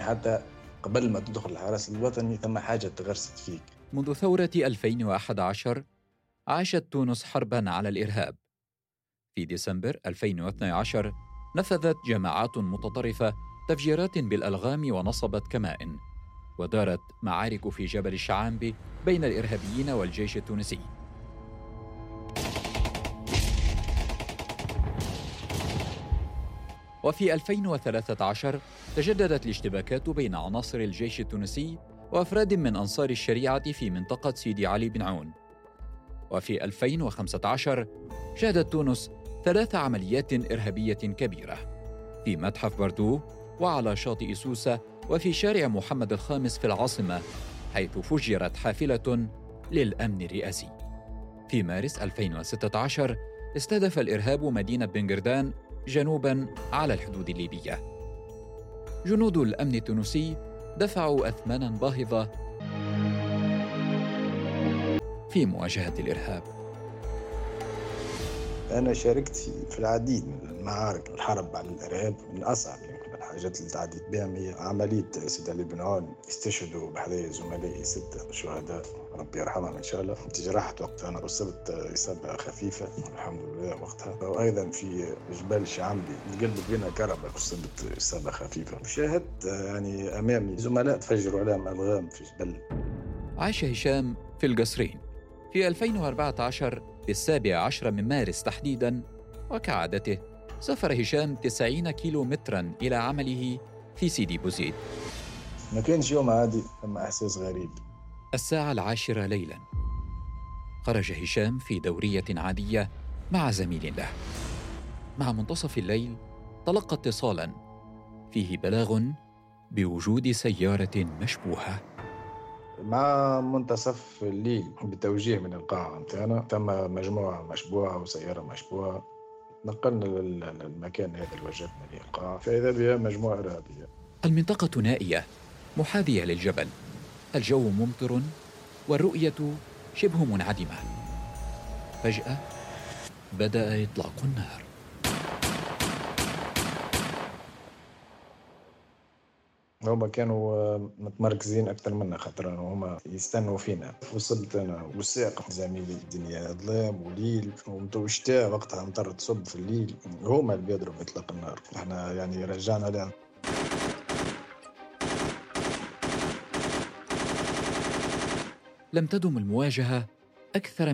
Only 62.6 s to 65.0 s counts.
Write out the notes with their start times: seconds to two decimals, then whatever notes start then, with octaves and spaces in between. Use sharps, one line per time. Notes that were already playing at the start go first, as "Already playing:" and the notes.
Already playing: G#2 D#3 G#3 D#5
62.92 D#5
63.34 D#3 G#3 C4
64.21 G2 D#3 G3 A#3 D#4 C#5